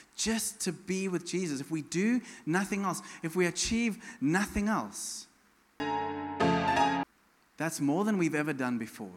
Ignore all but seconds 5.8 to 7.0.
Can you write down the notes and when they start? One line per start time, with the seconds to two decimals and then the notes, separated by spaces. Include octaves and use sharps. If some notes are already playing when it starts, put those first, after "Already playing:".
Already playing: F#2 D3 A3 G#5 A#5
6.40 F2 C#3 F3 A3
6.68 A5
6.76 G#5 A#5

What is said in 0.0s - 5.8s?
just to be with Jesus. If we do nothing else, if we achieve nothing else,